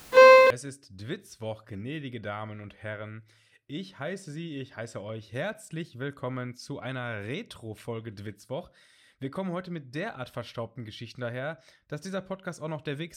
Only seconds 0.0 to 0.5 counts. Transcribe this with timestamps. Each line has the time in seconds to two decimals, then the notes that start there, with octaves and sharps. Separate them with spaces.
0.13 C5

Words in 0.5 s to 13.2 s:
Es ist Dwitzwoch, gnädige Damen und Herren. Ich heiße Sie, ich heiße euch herzlich willkommen zu einer Retro-Folge Dwitzwoch. Wir kommen heute mit derart verstaubten Geschichten daher, dass dieser Podcast auch noch der Weg